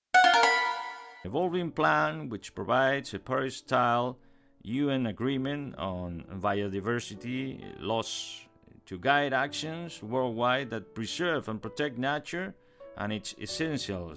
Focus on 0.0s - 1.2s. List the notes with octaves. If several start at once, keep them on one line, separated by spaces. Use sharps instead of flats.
F#5
F4
A#4
B5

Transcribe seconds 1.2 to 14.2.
evolving plan which provides a Paris style UN agreement on biodiversity loss to guide actions worldwide that preserve and protect nature and its essential